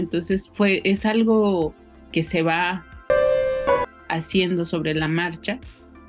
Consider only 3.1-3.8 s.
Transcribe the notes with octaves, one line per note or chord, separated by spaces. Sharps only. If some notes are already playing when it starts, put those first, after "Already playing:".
Already playing: C5 D5
B4 C#5